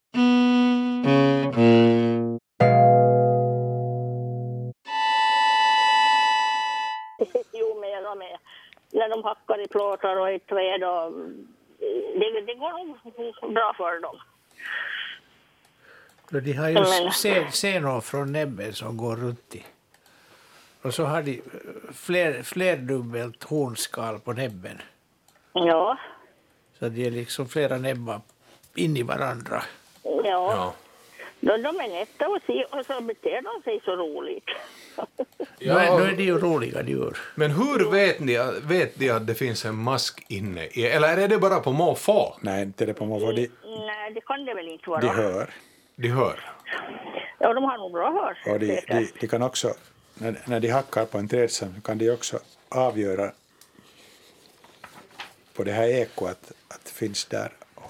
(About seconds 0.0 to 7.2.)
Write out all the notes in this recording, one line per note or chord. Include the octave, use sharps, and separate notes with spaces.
B3
C#3
A#2
B2 G#3 F5
A5 B5